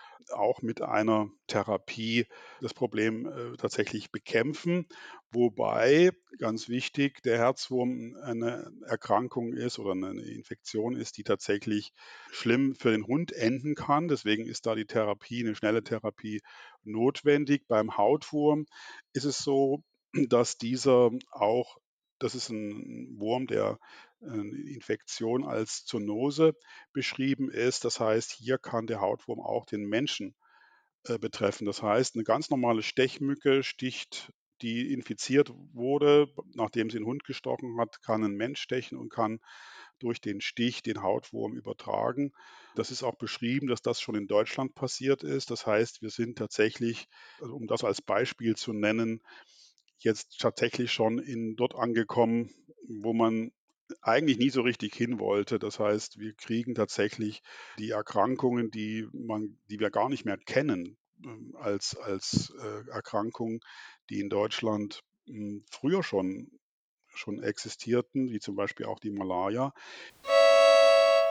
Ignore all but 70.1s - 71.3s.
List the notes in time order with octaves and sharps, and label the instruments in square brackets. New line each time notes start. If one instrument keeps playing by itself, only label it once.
[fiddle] C#5 E5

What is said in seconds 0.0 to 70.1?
auch mit einer Therapie das Problem äh, tatsächlich bekämpfen. Wobei, ganz wichtig, der Herzwurm eine Erkrankung ist oder eine Infektion ist, die tatsächlich schlimm für den Hund enden kann. Deswegen ist da die Therapie, eine schnelle Therapie notwendig. Beim Hautwurm ist es so, dass dieser auch das ist ein Wurm, der eine Infektion als Zoonose beschrieben ist. Das heißt, hier kann der Hautwurm auch den Menschen äh, betreffen. Das heißt, eine ganz normale Stechmücke sticht, die infiziert wurde, nachdem sie einen Hund gestochen hat, kann ein Mensch stechen und kann durch den Stich den Hautwurm übertragen. Das ist auch beschrieben, dass das schon in Deutschland passiert ist. Das heißt, wir sind tatsächlich, also um das als Beispiel zu nennen, jetzt tatsächlich schon in dort angekommen, wo man eigentlich nie so richtig hin wollte. Das heißt, wir kriegen tatsächlich die Erkrankungen, die man, die wir gar nicht mehr kennen, ähm, als, als äh, Erkrankungen, die in Deutschland hm, früher schon schon existierten, wie zum Beispiel auch die Malaria,